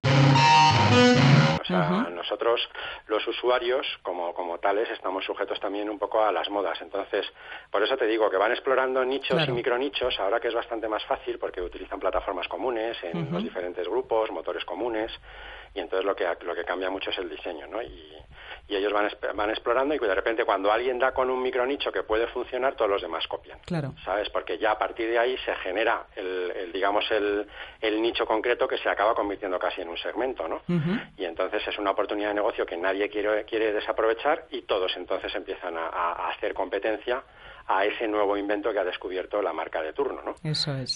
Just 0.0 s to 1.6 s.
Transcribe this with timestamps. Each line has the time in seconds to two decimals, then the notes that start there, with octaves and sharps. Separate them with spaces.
0.04 C#3 C4
0.35 G5 A#5
0.70 G#2 B2
0.91 B3
1.15 E2 C#3
1.32 D#2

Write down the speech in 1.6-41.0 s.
O sea, nosotros, los usuarios, como, como tales, estamos sujetos también un poco a las modas. Entonces, por eso te digo que van explorando nichos Claro. y micronichos, ahora que es bastante más fácil porque utilizan plataformas comunes en los diferentes grupos, motores comunes, y entonces lo que, lo que cambia mucho es el diseño, ¿no? Y, y ellos van, van explorando y de repente cuando alguien da con un micronicho que puede funcionar, todos los demás copian. Claro. ¿sabes? Porque ya a partir de ahí se genera el, el, digamos, el, el nicho concreto que se acaba convirtiendo casi en un segmento, ¿no? Y entonces es una oportunidad de negocio que nadie quiere, quiere desaprovechar y todos entonces empiezan a, hacer competencia a ese nuevo invento que ha descubierto la marca de turno, ¿no? Eso es.